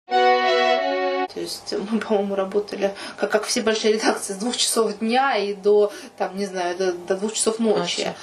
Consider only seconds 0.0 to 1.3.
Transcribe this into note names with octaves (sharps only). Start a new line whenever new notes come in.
B3 F#4 F#5
E5
C#4 F#4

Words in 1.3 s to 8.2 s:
То есть мы, по-моему, работали, как, как все большие редакции, с двух часов дня и до, там, не знаю, до, до двух часов ночи.